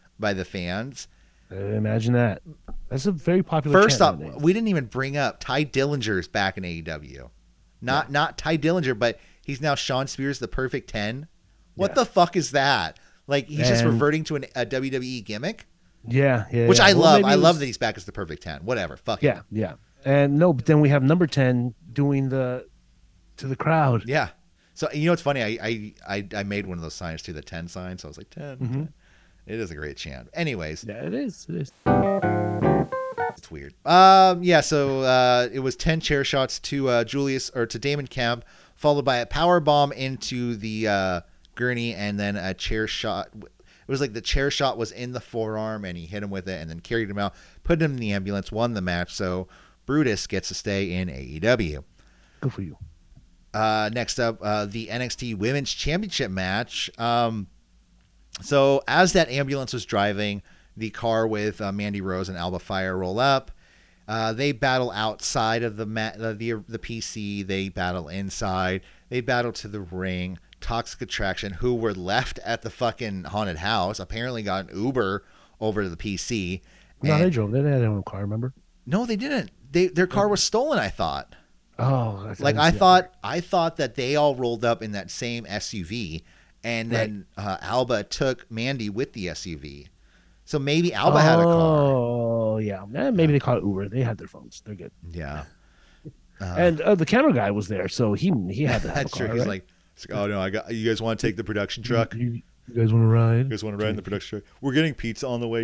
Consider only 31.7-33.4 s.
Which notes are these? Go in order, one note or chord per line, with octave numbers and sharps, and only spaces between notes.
C2 G#2 B3 D4 G4 F#5
G3 D#5
G#2 F3 F#5
D2 C#3 E3 F#3 G4
C5
A#4 F#5 A5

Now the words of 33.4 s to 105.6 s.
it's weird. Um, yeah. So uh, it was ten chair shots to uh, Julius or to Damon Kemp, followed by a power bomb into the uh, gurney, and then a chair shot. It was like the chair shot was in the forearm, and he hit him with it, and then carried him out, put him in the ambulance, won the match. So Brutus gets to stay in AEW. Good for you. Uh, next up, uh, the NXT Women's Championship match. Um, so as that ambulance was driving, the car with uh, Mandy Rose and Alba Fyre roll up. Uh, they battle outside of the, ma- the the the PC. They battle inside. They battle to the ring. Toxic Attraction, who were left at the fucking haunted house, apparently got an Uber over to the PC. No, And- they drove. They their own car. Remember? no, they didn't. They their car was stolen. I thought. Oh, like I thought I thought that they all rolled up in that same SUV and then uh, Alba took Mandy with the SUV. So maybe Alba had a car. Oh, yeah. Eh, maybe they called Uber. They had their phones. They're good. Yeah. Uh, and uh, the camera guy was there, so he he had to have that's a car. true. He's right? like, like, "Oh no, I got you guys want to take the production truck? You You, you guys want to ride? You guys want to ride in the production truck? We're getting pizza on the way.